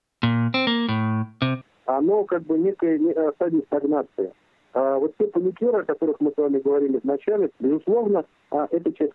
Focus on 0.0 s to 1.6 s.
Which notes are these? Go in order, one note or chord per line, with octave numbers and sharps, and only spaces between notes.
A#2
C4
A#3
A2
C3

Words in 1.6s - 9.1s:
оно как бы некая э, стадия стагнации. А вот те паникеры, о которых мы с вами говорили вначале, безусловно, а, эта часть